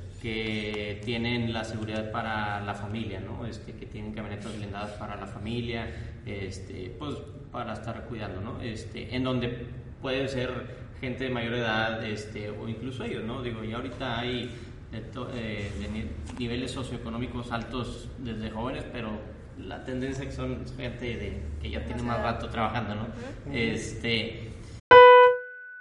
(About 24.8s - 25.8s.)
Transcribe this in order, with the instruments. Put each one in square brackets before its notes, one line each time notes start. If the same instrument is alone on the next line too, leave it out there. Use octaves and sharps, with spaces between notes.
[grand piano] B4